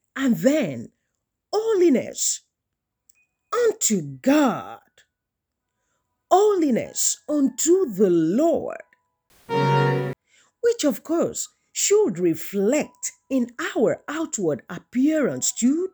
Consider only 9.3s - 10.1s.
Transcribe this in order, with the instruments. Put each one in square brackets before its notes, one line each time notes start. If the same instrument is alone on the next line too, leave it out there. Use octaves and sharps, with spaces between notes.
[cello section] C#3 G3 B3 [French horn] F#3 [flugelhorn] A#4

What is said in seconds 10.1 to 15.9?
which of course should reflect in our outward appearance too.